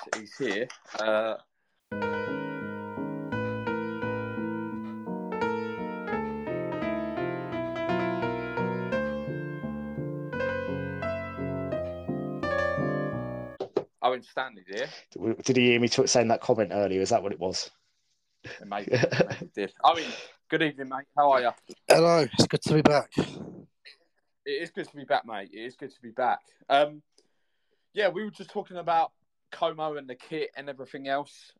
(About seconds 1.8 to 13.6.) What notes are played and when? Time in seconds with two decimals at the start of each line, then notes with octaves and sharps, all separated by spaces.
1.91 G#2 B4
2.02 A#4
2.13 B4
2.26 D#3 G#3 C#4
2.61 G#2
2.97 D#3 G#3 C#4
3.32 A1 B4
3.67 A2 E3 A#4
4.02 A1 B4
4.37 A2 E3
4.72 A2
5.06 F#3 A#3 D#4
5.32 A4
5.41 A2 A#4
5.77 F#3 A#3 D#4
6.07 G#4
6.12 D2 A4
6.47 C3 F3 D#4
6.72 D#4
6.82 D2 E4
7.17 C3 F3 F4
7.52 B1 E4
7.76 E4
7.87 B2 F#3 F4
7.99 E4
8.22 B1 A#4
8.57 B2 F#3 A#4
8.92 D2 C5
9.27 D3 F3
9.63 D2
9.97 D3 F3
10.33 F#1 B4
10.40 C5
10.49 B4
10.67 F#2 C#3 F#3
11.02 F#1 E5
11.37 F#2 C#3 F#3
11.72 F2 D#5
12.07 D3 G3 C4 F4
12.43 F2 D5
12.51 C#5
12.58 D5
12.77 D3 G3 C4 F4
13.12 B1